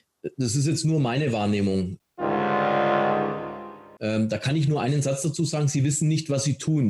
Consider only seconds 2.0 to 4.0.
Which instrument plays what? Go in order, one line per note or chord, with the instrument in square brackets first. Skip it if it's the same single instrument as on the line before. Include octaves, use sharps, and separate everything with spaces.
[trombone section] C#2 G#2 D3 D#3 G3 F4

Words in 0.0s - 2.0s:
das ist jetzt nur meine Wahrnehmung.